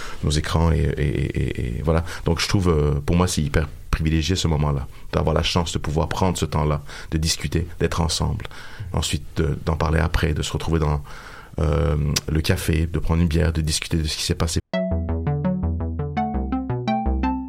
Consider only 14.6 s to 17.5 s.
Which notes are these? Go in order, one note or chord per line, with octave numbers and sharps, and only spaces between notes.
F#3 E5
E2
E2
D3
F#3
E2
E2
D3
A3 F#5
C2
C4
B2
A3 G5
C2
C4 A5